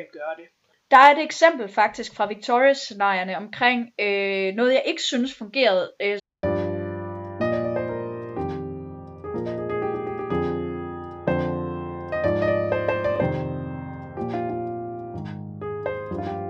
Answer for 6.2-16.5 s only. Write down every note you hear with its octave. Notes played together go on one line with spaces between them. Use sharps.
G2 F3 D5
A#2 F3 D#5
D5
D5
C5
A#4
F2 D#3 G4
G#4
A#2 F3 A#4
D#5
G#4
G#4
G4
G4
G4
G4
F2 D3 F3 G#4
F2 D3 F3 C5
D#5
G#2 F3 D5
D#5
D5
C5
C5
D5
D5
F2 C3 D#3 C5
A#2 F3 G4
F4
F4
G#2 D#3
G#4
C5
G2 F3
F4
G4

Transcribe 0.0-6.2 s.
at gøre det. Der er et eksempel faktisk fra Victorias-scenarierne omkring øh, noget, jeg ikke synes fungerede øh,